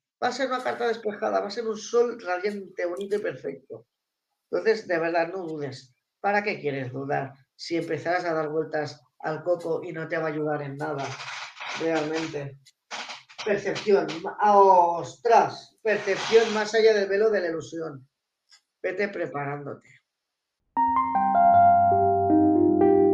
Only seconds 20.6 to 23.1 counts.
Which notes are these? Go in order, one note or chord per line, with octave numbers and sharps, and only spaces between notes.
C4 A#5
C6
G3 G5
F5
G2 F5
G2 G4
C4 D#4
F4
G3
G4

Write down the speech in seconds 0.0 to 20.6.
Va a ser una carta despejada, va a ser un sol radiante, bonito y perfecto. Entonces, de verdad, no dudes. ¿Para qué quieres dudar? Si empezarás a dar vueltas al coco y no te va a ayudar en nada, realmente. Percepción. ¡Ostras! Percepción más allá del velo de la ilusión. Vete preparándote.